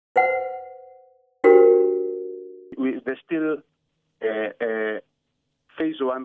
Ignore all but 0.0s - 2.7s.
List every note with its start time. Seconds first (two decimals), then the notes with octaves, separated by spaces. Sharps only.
0.16 B4 C5 F#5
1.44 D4 F#4 G4 A#4 C5